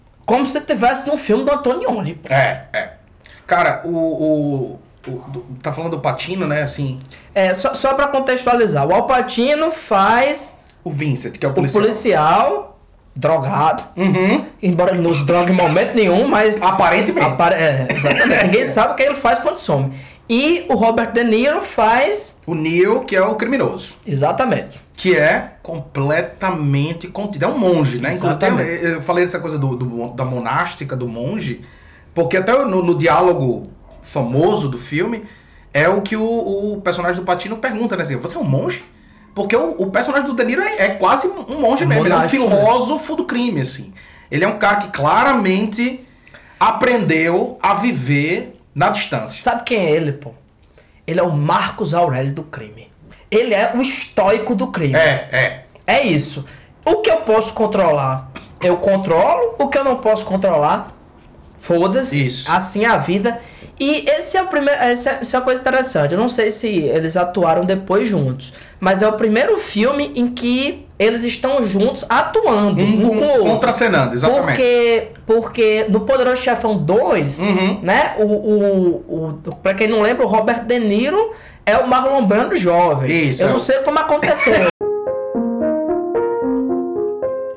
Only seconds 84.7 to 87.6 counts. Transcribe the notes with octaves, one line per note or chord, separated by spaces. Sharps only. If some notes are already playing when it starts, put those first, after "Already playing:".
G#4
C5
A#3
D#4
F4
A#4
C4
F4
G#4
C5